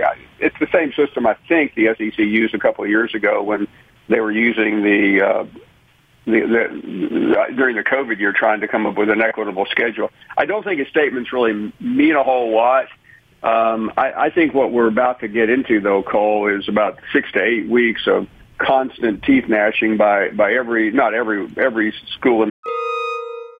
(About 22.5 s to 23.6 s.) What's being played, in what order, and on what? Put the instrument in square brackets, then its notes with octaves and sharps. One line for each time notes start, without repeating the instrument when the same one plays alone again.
[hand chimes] A#4 B4 [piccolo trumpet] D#6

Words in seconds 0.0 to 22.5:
I, it's the same system I think the SEC used a couple of years ago when they were using the uh, the, the, during the COVID year trying to come up with an equitable schedule. I don't think his statements really mean a whole lot. Um, I, I think what we're about to get into, though, Cole, is about six to eight weeks of constant teeth gnashing by by every not every every school in